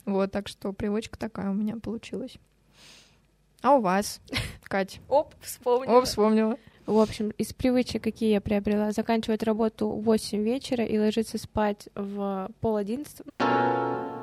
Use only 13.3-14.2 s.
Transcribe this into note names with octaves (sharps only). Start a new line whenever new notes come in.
B2 C#4 F4 A4 A#4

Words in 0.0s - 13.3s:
Вот, так что привычка такая у меня получилась. А у вас, Кать? Оп, вспомнила. О, вспомнила. В общем, из привычек, какие я приобрела, заканчивать работу в 8 вечера и ложиться спать в пол одиннадцатого.